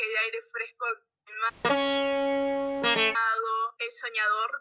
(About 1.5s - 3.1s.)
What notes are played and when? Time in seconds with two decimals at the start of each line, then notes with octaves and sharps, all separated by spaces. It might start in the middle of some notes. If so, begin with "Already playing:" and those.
1.65 A#3
1.70 C#4
2.83 A#3
2.96 A3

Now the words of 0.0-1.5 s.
el aire fresco